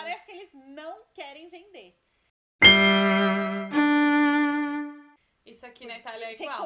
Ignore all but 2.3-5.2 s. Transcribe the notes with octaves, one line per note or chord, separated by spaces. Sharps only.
G3 E5 C7 G7
D4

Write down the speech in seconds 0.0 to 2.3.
parece que eles não querem vender.